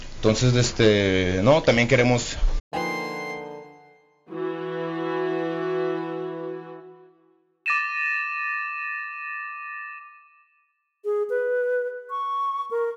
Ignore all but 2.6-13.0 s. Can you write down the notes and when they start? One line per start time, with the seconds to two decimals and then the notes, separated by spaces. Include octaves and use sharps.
2.73 D3 F3 A#3 D#4 B4 G5 G#5 C6
4.29 E3 F#4
7.66 D6 A6 A#6 D#7 E7
11.05 G#4
11.30 B4
12.10 C#6
12.71 A#4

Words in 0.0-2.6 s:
Entonces, este, no, también queremos,